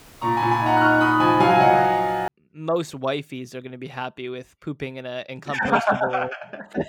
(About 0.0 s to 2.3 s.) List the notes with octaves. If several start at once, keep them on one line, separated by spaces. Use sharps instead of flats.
A#2 A#5 C#6
A#2 G#5 B5
G#5 B5
D#4 F#5 A#5
F#6
D#4 C#6 F6
D#4 B5 D#6
F3 G#5 B5
F#3 F5 G#5
G#5
F#3 D#5 F#5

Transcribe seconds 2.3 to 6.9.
most wifeys are going to be happy with pooping in a in compostable